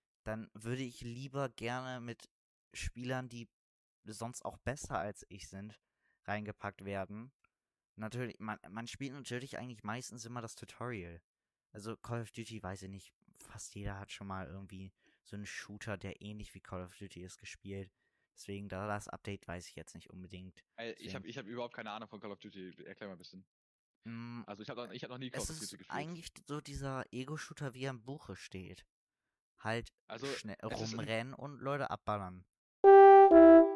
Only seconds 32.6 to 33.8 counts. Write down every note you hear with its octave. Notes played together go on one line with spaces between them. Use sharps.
G4
E4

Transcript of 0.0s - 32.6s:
Dann würde ich lieber gerne mit Spielern, die sonst auch besser als ich sind, reingepackt werden. Natürlich, man, man spielt natürlich eigentlich meistens immer das Tutorial. Also Call of Duty, weiß ich nicht, fast jeder hat schon mal irgendwie so einen Shooter, der ähnlich wie Call of Duty ist, gespielt. Deswegen, da das Update weiß ich jetzt nicht unbedingt. Ey, ich habe ich hab überhaupt keine Ahnung von Call of Duty. Erklär mal ein bisschen. Mm, Also ich habe noch, ich hab noch nie Call es of Duty ist gespielt. eigentlich so dieser Ego-Shooter, wie er im Buche steht. Halt Also, schnell es ist rumrennen und Leute abballern.